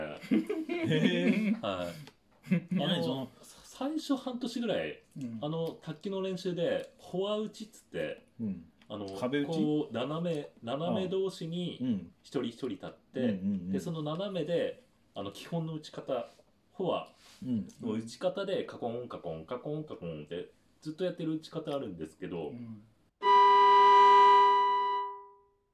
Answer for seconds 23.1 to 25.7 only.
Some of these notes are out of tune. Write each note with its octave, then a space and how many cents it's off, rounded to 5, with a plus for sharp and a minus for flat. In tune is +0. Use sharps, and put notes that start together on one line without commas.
G4 +45 B5 +0